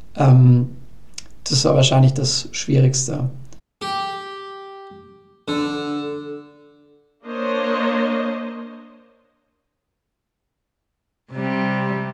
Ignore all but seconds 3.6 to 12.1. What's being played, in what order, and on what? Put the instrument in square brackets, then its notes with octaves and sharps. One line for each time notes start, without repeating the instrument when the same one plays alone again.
[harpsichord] G4
D3
[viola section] A#3 D4 C5 C#5 D#5
[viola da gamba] C3 G3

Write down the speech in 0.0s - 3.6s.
Ähm, das war wahrscheinlich das Schwierigste.